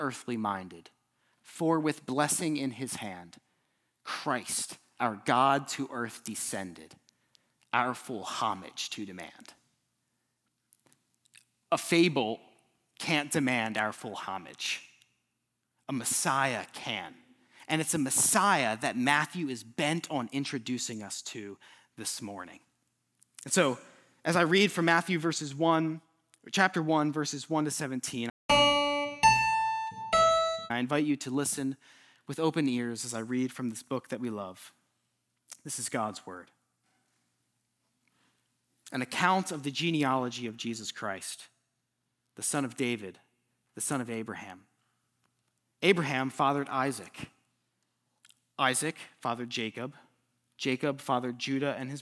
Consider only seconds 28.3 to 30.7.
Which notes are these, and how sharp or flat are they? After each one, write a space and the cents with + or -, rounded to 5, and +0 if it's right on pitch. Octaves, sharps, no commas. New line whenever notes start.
D4 -30
A5 +15
E5 -15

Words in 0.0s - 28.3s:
earthly minded, for with blessing in his hand, Christ, our God, to earth descended, our full homage to demand a fable can't demand our full homage. A Messiah can. And it's a Messiah that Matthew is bent on introducing us to this morning. And so, as I read from Matthew verses 1, chapter 1, verses 1 to 17,